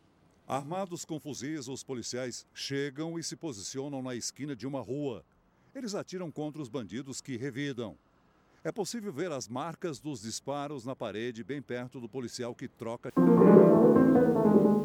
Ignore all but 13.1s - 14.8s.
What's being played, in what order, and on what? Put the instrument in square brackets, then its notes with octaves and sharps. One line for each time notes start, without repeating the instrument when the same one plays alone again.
[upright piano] F3 C4
A#3
D2 G3
G#3
E3 G3
A3
D2 A#3
B3
E2 C4
C4
E2 B3
A#3
D#2 A3
G#3
D#2 G3
G#3